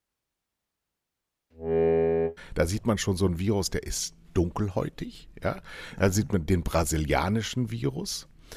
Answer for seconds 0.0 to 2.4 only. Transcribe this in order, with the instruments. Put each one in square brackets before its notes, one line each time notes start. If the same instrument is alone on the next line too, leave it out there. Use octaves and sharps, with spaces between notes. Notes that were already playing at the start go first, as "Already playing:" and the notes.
[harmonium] E2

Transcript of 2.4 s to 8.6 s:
Da sieht man schon so ein Virus, der ist dunkelhäutig. Ja, da sieht man den brasilianischen Virus.